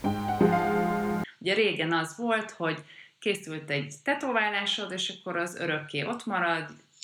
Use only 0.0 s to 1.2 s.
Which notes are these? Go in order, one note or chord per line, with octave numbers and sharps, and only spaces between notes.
G#2 G5
F#5
F3 G#3
F5